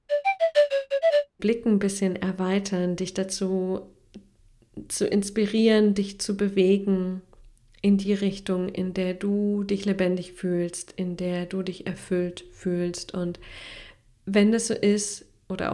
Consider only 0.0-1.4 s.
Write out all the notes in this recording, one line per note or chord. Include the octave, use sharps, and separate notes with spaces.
D5
G5
E5
D5
C#5
C#5
E5
D5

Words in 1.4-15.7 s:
Blick ein bisschen erweitern, dich dazu zu inspirieren, dich zu bewegen in die Richtung, in der du dich lebendig fühlst, in der du dich erfüllt fühlst. Und wenn das so ist oder